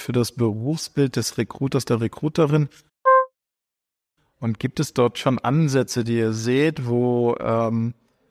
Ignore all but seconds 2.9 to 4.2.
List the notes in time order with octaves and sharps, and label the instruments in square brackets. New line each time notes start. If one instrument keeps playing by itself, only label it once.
[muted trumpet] C5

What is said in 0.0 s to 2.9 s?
für das Berufsbild des Recruiters, der Recruiterin